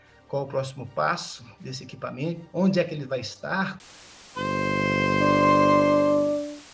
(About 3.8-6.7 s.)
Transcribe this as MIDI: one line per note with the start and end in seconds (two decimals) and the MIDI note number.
4.37 6.36 31
4.37 6.22 72
4.37 6.22 84
5.21 6.61 62